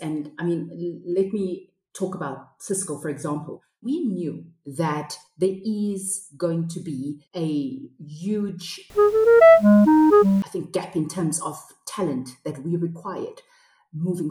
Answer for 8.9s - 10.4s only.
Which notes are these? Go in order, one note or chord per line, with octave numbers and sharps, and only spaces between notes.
G#4
A4
A#4
E5
G#3
D#4
G#4
G3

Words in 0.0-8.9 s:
and I mean, let me talk about Cisco, for example. We knew that there is going to be a huge,